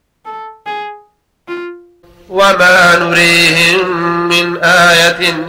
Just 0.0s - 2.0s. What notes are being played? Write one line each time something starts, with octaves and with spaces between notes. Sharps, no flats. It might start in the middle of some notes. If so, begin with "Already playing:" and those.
A4
G#4
F4